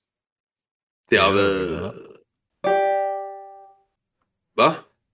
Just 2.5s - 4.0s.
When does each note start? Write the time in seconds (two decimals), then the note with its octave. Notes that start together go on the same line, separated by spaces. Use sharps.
2.64 G4 D5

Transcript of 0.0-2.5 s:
det har Ja, været...